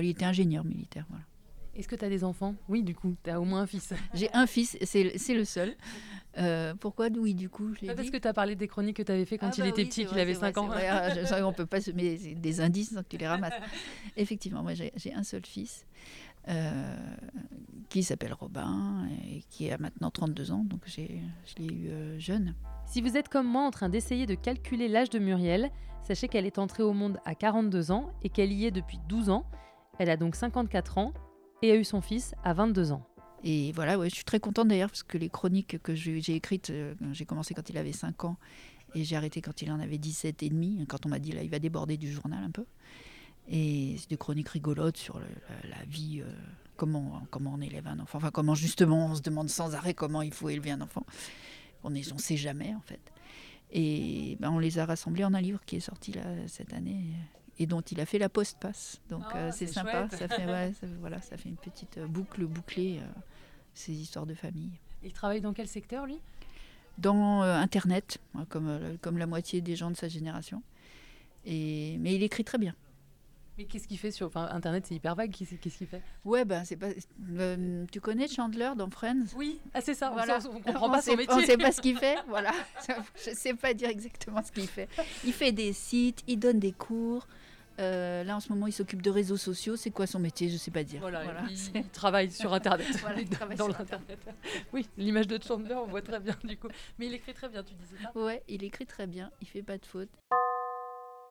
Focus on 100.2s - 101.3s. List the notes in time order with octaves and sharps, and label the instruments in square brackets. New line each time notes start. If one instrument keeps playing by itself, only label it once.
[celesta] B4 F#5 C6 D#6 A6